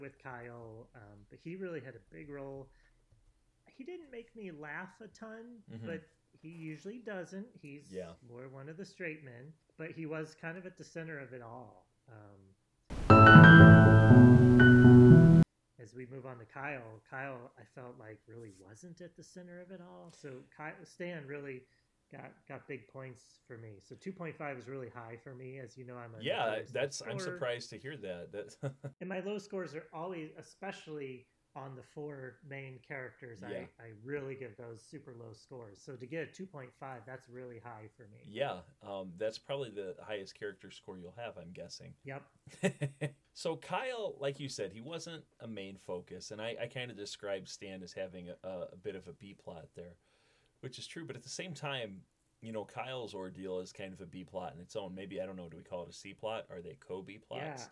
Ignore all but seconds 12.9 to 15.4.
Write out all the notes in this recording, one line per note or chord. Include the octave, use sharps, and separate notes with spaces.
A2 E6
F#6
E3
G6
A2
A2
B2
B2
B2 F#6
B2
E3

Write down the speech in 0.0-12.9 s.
with Kyle, um, but he really had a big role. He didn't make me laugh a ton, Mhm. but he usually doesn't. He's Yeah. more one of the straight men, but he was kind of at the center of it all. Um,